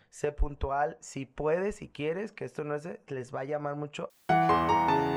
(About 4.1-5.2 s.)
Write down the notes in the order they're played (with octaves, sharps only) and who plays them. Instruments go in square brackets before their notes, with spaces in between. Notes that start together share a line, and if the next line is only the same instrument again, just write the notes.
[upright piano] E3 F#5
E2 C6
E2 A#5
C#3 A5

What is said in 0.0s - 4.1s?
Sé puntual. Si puedes, si quieres, que esto no es... Les va a llamar mucho.